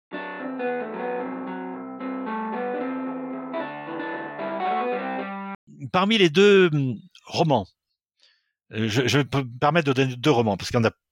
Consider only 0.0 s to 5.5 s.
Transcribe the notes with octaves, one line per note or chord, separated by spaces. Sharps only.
F#3 D4
E2 C4
B3
E2
A3
F#3
B3
C2 C4
F#3
C2
G2 C4
G3 A3
G3 B3
D4
E2 C4
E2
E2
E4
D2 D4
E3
D4
D2
G3 E4
F#4
G3
A3
B3
G3
C4
G3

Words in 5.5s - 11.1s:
Parmi les deux hum, romans, euh, je, je vais me permettre de donner deux romans parce qu'il y en a